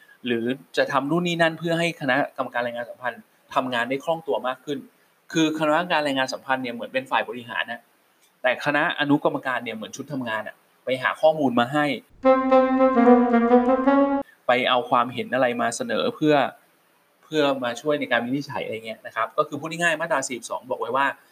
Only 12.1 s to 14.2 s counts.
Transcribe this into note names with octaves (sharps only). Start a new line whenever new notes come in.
C4
C4
C4
A#3
B3
A#3
B3
C4
C#4